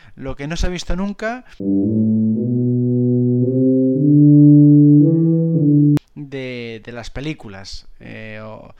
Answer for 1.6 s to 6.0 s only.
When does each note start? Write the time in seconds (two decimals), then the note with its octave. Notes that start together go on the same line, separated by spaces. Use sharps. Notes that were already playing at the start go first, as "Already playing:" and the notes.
Already playing: G2
1.82 A2
2.35 B2
3.42 C3
3.95 D3
5.00 E3
5.55 D3